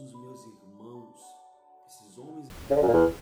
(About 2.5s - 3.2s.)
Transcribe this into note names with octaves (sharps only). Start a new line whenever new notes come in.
C#3
D3
F#2
A#2
E2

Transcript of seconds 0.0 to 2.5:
os meus irmãos, esses homens